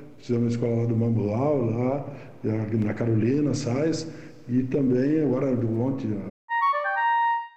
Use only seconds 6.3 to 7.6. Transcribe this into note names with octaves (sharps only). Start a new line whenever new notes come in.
A#5
C#6
D5
G5
A#5